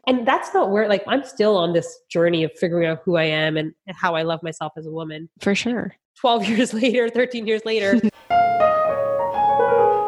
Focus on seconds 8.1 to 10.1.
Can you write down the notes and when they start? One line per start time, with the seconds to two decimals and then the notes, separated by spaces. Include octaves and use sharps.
8.30 F5
8.60 D#5
8.85 D#5
8.89 C#5
9.19 A#5
9.34 G#5
9.49 C#5
9.59 B4
9.68 A#4
9.78 G#4